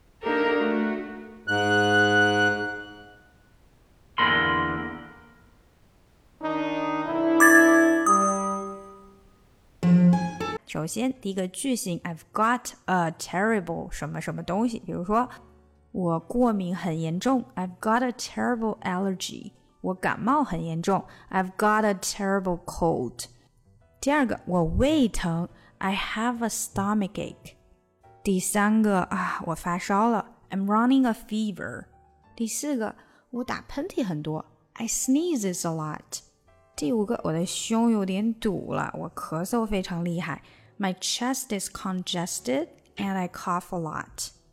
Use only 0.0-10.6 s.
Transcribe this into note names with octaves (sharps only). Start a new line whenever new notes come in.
A#3 D4 D#4 G4 A4 A#4
A3 F#4
G#2 F#6
E2 D3 A#3 A#4 B5 C6
D#3 D4 D#4
B1 D4 E4
D6 G#6 A6
G3 D#6
F3
G#5
A4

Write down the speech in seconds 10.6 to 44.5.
首先，第一个句型，I've got a terrible 什么什么东西，比如说 我过敏很严重，I've got a terrible allergy。我感冒很严重，I've got a terrible cold。第二个，我胃疼，I have a stomach ache。第三个啊，我发烧了，I'm running a fever。第四个，我打喷嚏很多，I sneezes a lot。第五个，我的胸有点堵了，我咳嗽非常厉害，My chest is congested and I cough a lot。